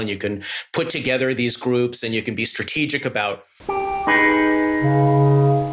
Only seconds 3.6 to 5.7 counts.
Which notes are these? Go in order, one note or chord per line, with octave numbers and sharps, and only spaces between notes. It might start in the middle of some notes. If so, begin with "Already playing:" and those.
G4
D#4 G#4 B4
C#3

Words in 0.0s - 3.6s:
and you can put together these groups and you can be strategic about